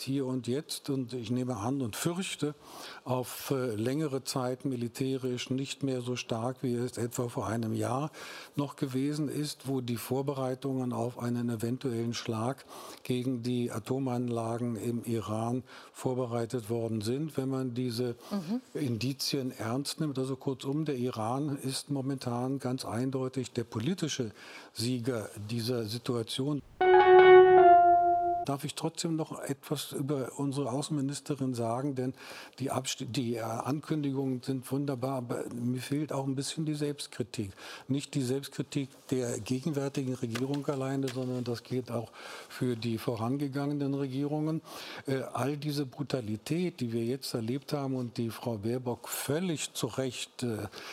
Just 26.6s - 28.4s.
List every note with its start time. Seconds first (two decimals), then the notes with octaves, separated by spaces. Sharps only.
26.81 F#4 F#5
26.94 G#5
26.99 F#4 F#5
27.19 F#4 F#5
27.57 F4 F5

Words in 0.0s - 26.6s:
hier und jetzt und ich nehme an und fürchte auf äh, längere Zeit militärisch nicht mehr so stark, wie es etwa vor einem Jahr noch gewesen ist, wo die Vorbereitungen auf einen eventuellen Schlag gegen die Atomanlagen im Iran vorbereitet worden sind. Wenn man diese mhm. Indizien ernst nimmt, also kurzum, der Iran ist momentan ganz eindeutig der politische Sieger dieser Situation.